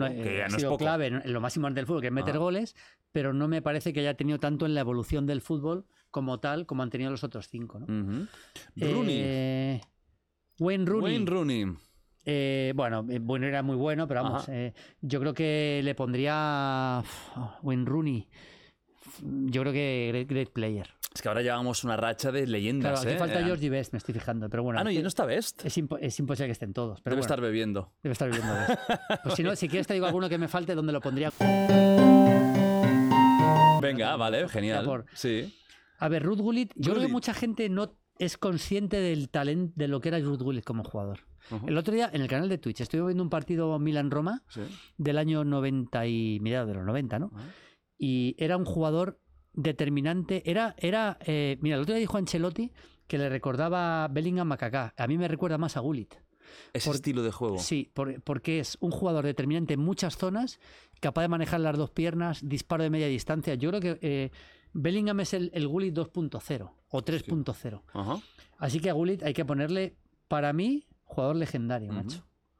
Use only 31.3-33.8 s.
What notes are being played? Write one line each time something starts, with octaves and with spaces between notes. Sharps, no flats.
G3 G5
G3
C4 G5
C3
G3
C3
C4 A#5
D#3
A#5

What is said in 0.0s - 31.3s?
no, que eh, ya ha no es sido poco. clave en lo máximo del fútbol, que es meter Ah. goles, pero no me parece que haya tenido tanto en la evolución del fútbol como tal, como han tenido los otros cinco. ¿no? Ujú. Rooney. Eh, Wayne Rooney. Wayne Rooney. Eh, bueno, eh, bueno, era muy bueno, pero vamos, eh, yo creo que le pondría Wayne Rooney. Yo creo que great, great player. Es que ahora llevamos una racha de Claro, leyendas. aquí ¿eh? falta Eh, Georgie Best, me estoy fijando, pero bueno. Ah, no, y no está Best. es, impo- es imposible que estén todos. Pero Debe bueno. estar bebiendo. Debe estar viviendo Best. Pues si no, si quieres te digo alguno que me falte donde lo pondría.